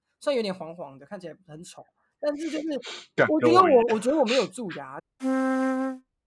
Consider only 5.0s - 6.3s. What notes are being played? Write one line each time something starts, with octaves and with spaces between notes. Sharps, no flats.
C4